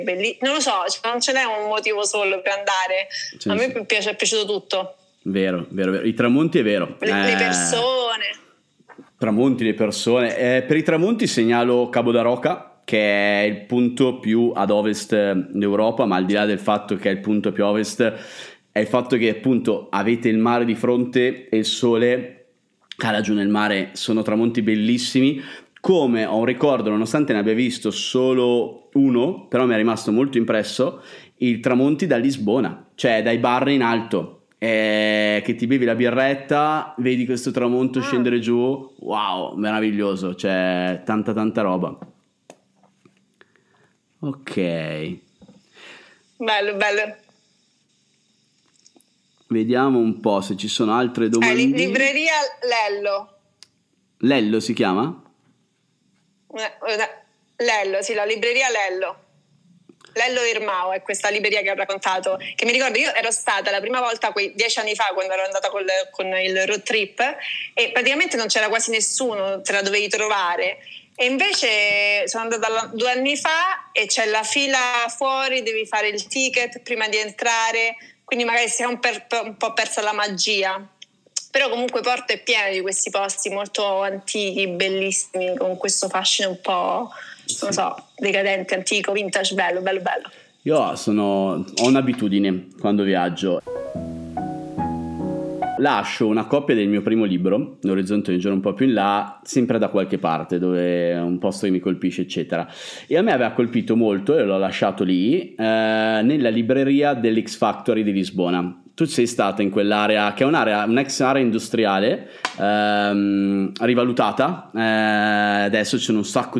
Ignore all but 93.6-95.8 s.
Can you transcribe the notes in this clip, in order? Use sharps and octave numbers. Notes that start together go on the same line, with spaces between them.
B4
C#5
D#5
E2 E5
D#3 F#3 C#4 F#5
E2 G#5
D#3 F#3 C#4
F#5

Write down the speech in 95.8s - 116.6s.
lascio una copia del mio primo libro, L'orizzonte un giorno un po' più in là, sempre da qualche parte, dove è un posto che mi colpisce, eccetera. E a me aveva colpito molto, e l'ho lasciato lì, eh, nella libreria dell'X Factory di Lisbona. Tu sei stata in quell'area, che è un'area, un'ex area industriale, ehm, rivalutata, eh, adesso ci sono un sacco